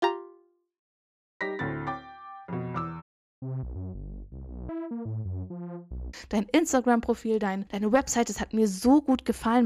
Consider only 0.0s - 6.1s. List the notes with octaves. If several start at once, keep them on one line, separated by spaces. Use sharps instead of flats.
F4 G4 A#5
G3 D#4 G4 A#6 B6
D2 A2 A3 C4 A6
G5 D6 A6
F2 B2
E2 D6 E6
C3
B1
F#2
G1
C2
B1
E4
A#3
A2
F#2
F3
B1